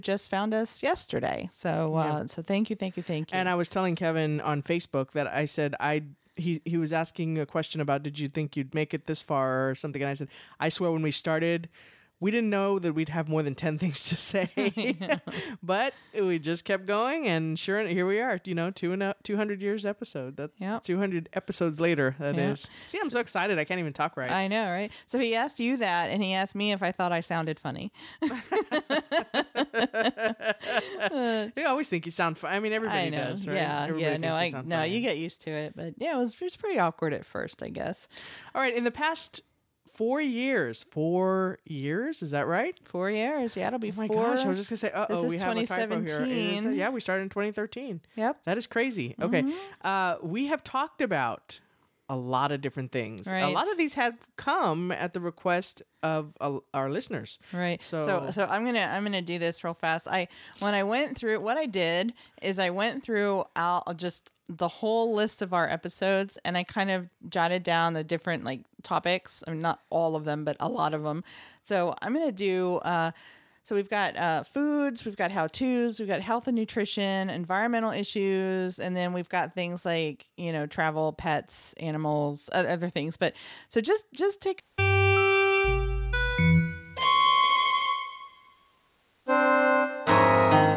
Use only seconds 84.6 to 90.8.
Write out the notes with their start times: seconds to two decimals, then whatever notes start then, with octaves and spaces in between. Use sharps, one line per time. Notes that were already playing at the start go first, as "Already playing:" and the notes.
84.79 G2 G4
85.17 E6
85.64 G#1 C3
86.13 B4
86.38 F2 E3 C#7
86.98 C6 C#6
89.28 C4 D4 C5
90.07 F2 G#2 A#4 C#5 E5 D#6
90.51 D#3